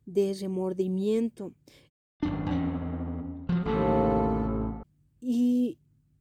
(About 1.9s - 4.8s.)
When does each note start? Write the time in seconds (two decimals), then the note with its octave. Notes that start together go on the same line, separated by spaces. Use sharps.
2.23 G#1 F#2 D4
2.50 E2 C4 C#4
3.49 F3 F#3
3.65 A1 D#2 A2 C3 A4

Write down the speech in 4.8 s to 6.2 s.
Y